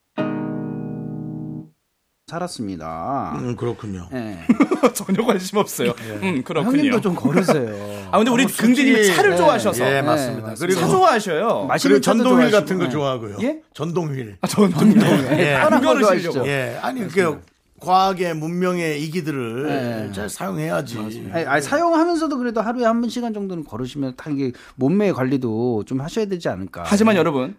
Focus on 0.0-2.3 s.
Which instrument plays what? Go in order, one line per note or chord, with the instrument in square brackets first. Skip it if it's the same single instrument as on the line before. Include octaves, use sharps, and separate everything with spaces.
[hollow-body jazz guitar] D#2 B2 D#3 G#3 D4 D#4